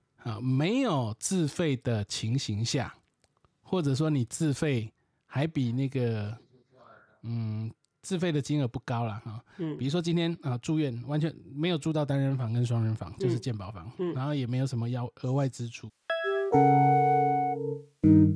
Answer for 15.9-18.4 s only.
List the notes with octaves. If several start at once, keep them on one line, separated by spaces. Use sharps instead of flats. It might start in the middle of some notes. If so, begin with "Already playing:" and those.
E5 E6 G#6
G4
C#3 A4 A#4 F#5
G2 D#3 D#4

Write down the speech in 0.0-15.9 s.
啊没有自费的情形下，或者说你自费还比那个嗯自费的金额不高了哈，嗯。比如说今天啊住院完全没有住到单人房跟双人房，就是健保房，嗯。然后也没有什么要额外支出。